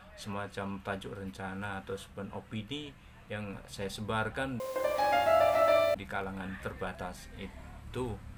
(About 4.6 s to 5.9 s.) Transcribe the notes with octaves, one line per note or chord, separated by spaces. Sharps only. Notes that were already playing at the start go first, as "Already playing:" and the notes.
Already playing: C5
C5
D5
G#5
F5
E5
D5
E5
D5